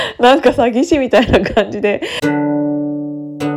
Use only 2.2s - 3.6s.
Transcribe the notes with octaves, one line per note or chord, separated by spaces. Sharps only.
D3 F#3 D4 B4
D3 F#3 B3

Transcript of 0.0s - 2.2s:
なんか詐欺師みたいな感じで